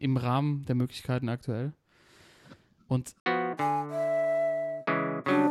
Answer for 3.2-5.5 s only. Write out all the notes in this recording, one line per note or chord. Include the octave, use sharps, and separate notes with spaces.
F3 B3 F#4
D3 G#5
E5
C#3 E3 G#3
C#3 F#3 G3 D4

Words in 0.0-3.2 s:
im Rahmen der Möglichkeiten aktuell. Und